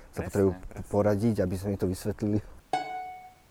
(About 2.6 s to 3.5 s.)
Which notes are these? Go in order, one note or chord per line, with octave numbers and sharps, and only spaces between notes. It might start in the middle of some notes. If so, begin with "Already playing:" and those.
F#5